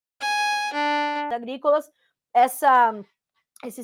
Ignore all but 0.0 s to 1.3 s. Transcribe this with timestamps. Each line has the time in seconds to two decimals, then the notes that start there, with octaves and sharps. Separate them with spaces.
0.21 G#5
0.73 D4